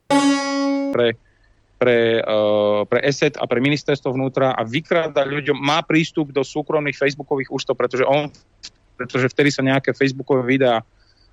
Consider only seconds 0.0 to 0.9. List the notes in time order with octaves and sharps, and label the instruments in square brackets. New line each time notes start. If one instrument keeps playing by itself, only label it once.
[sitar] C#4